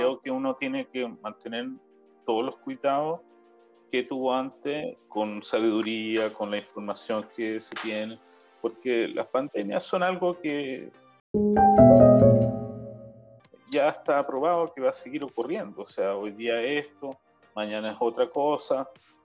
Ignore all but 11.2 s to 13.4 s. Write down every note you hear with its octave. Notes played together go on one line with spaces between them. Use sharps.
G#3
G#3 G5
B2 E5
C#5
G#3 D#5
A#2 C#5